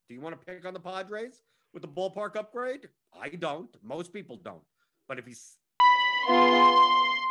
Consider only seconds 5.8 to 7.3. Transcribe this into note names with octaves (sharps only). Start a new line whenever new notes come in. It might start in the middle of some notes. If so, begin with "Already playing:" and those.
Already playing: B5
B3 F4 G#4 C6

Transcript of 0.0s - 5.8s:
Do you want to pick on the Padres with the ballpark upgrade? I don't. Most people don't. But if he's